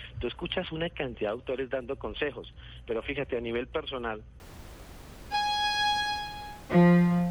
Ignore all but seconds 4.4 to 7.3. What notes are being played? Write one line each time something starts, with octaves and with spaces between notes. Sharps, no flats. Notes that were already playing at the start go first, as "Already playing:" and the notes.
G#5
F3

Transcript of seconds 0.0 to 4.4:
Tú escuchas una cantidad de autores dando consejos, pero fíjate, a nivel personal,